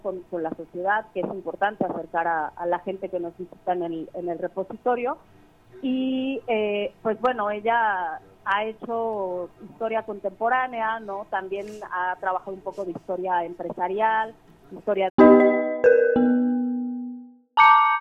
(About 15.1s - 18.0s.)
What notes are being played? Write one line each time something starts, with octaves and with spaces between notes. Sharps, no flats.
B3 D#4 G4 B4 D#5
D#5
A#4 B4
B3
A5 A#5 D6 G6 C#7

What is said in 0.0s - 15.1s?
Con, la sociedad, que es importante acercar a, la gente que nos visita en el, repositorio. Y eh, pues bueno, ella ha hecho historia contemporánea, ¿no? También ha trabajado un poco de historia empresarial, historia